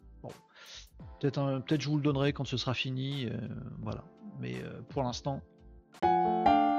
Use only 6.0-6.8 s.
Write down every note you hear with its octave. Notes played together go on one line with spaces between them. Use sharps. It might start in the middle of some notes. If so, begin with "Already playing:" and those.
F3 F#5 G#5
A3
D4 F5 G5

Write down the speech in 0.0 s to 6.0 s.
Bon, peut-être peut je vous le donnerai quand ce sera fini, euh, voilà. Mais euh, pour l'instant,